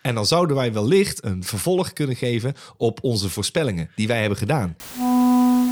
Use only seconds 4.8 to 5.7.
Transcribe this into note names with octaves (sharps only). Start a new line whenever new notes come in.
B3